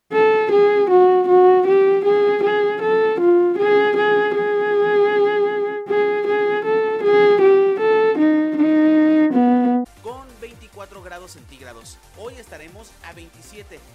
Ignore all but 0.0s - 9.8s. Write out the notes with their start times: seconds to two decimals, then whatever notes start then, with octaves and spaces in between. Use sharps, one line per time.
0.13 A4
0.51 G#4
0.90 F#4
1.28 F#4
1.67 G4
2.05 G#4
2.43 G#4
2.81 A4
3.20 F4
3.58 G#4
3.96 G#4
4.35 G#4
5.89 G#4
6.26 G#4
6.65 A4
7.03 G#4
7.41 G4
7.80 A4
8.18 D#4
8.56 D#4
9.33 B3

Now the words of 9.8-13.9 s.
con 24 grados centígrados. Hoy estaremos a 27.